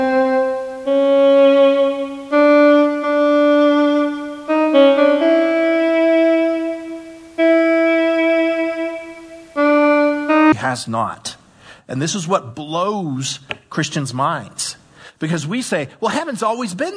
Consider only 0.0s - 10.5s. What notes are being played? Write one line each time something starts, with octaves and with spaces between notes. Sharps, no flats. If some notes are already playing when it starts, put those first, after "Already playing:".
Already playing: C4
C#4
D4
D4
D#4
C#4
D4
E4
E4
D4
D#4